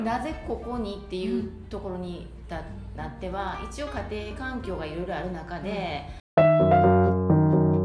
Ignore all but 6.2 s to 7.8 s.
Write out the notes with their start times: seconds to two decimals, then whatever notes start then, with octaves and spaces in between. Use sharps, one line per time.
6.37 D#3 E5
6.60 F#2
6.71 F5
6.83 F#2
7.07 F#2
7.30 D#3
7.53 F#2